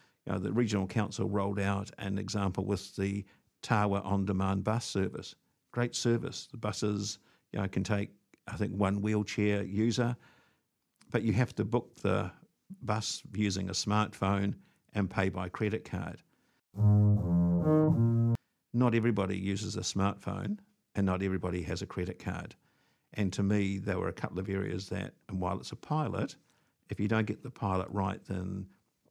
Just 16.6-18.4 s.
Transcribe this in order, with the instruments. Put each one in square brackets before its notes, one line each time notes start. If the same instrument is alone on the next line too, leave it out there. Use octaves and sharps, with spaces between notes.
[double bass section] G#2
F2
D#3
A#2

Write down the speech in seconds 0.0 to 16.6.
know, the regional council rolled out an example with the Tawa on-demand bus service. Great service. The buses, you know, can take I think one wheelchair user, but you have to book the bus using a smartphone and pay by credit card.